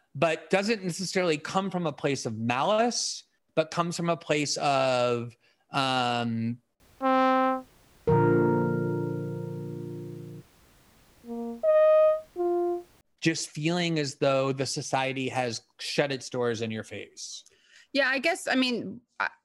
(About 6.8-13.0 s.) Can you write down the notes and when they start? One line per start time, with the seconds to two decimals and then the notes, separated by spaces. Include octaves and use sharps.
7.03 C4
8.07 A#2 D3 F3 A#4
11.26 A#3
11.64 D#5
12.37 F4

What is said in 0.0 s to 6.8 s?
but doesn't necessarily come from a place of malice, but comes from a place of um,